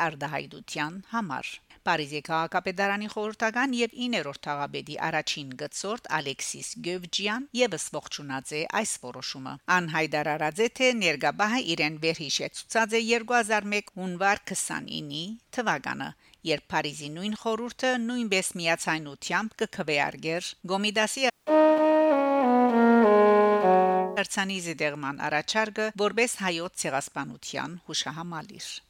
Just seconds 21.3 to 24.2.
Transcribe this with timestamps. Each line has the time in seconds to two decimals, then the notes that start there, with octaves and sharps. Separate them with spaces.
21.49 D#4
21.81 D#4
22.12 C#4
22.43 B3
22.73 A#3
23.04 G#3
23.65 F#3